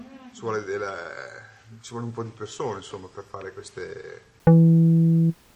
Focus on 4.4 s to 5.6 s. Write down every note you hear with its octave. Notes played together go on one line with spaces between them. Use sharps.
E3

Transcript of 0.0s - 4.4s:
ci vuole, delle, ci vuole un po' di persone insomma, per fare queste